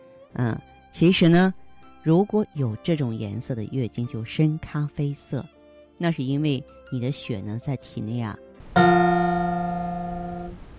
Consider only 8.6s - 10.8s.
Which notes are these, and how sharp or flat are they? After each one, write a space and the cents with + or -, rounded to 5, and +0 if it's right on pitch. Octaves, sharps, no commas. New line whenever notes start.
F3 +0 A#4 -25 F#5 -40